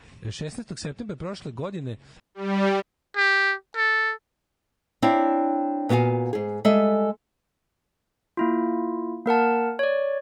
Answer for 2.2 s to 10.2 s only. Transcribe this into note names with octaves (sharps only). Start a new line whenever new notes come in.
G3
G4
A4
C4 D4 E4 C#5 D5 F5
A#2 B3 F#4 F5 G#5
G#2 G#4
G3 G#3 A4 E5 G#5
A#3 E4 F4
A#3 A#4 F#5 A5
C#5 D5